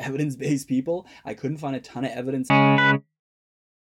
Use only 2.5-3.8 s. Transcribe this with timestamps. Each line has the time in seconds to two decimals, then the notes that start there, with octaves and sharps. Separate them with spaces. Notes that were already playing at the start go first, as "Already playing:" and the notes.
Already playing: C#3 G#3 C#4
2.78 B4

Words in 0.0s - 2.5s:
evidence based people. I couldn't find a ton of evidence